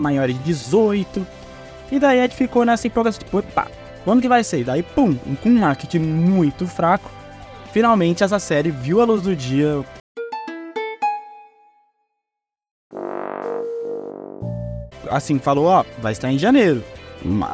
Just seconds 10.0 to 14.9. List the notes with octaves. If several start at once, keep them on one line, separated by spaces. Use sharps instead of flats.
A#4
A5
E4
A4
G#5
G1 F4
A#4
G1
A#1 D5